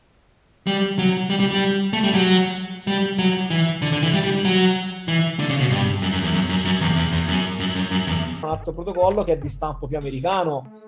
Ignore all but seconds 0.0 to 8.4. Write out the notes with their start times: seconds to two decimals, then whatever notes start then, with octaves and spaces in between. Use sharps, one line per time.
0.67 G3
0.99 F#3
1.30 G3
1.40 G3
1.51 G3
1.93 A3
2.04 G3
2.14 F#3
2.87 G3
3.19 F#3
3.50 E3
3.82 D3
3.92 D3
4.02 E3
4.14 G3
4.24 G3
4.45 F#3
5.08 E3
5.39 D3
5.50 C#3
5.60 B2
5.70 G2
6.02 F#2
6.13 F#2
6.23 E2
6.34 F#2
6.49 F#2
6.65 F#2
6.81 E2
6.96 E2
7.13 E2
7.28 F#2
7.60 F#2
7.75 F#2
7.91 F#2
8.07 E2